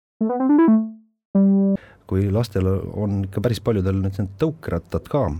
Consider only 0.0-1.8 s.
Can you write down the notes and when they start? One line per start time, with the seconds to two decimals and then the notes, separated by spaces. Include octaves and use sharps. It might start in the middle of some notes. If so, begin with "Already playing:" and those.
0.21 A3
0.29 B3
0.40 C4
0.49 D4
0.58 E4
0.68 A3
1.35 G3